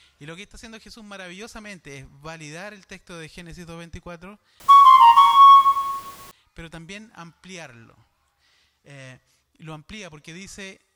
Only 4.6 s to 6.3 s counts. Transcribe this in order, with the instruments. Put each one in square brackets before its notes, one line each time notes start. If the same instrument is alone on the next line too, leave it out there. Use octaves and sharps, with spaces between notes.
[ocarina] C#6
C6
A#5
C#6